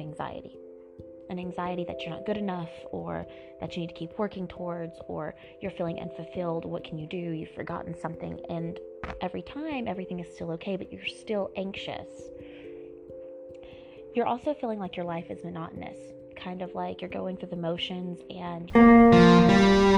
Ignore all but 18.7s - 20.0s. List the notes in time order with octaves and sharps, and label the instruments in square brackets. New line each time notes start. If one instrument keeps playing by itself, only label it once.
[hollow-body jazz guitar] A#3
[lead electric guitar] F3
G3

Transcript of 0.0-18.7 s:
anxiety an anxiety that you're not good enough or that you need to keep working towards or you're feeling unfulfilled. What can you do? You've forgotten something. And every time, everything is still okay, but you're still anxious. You're also feeling like your life is monotonous, kind of like you're going through the motions and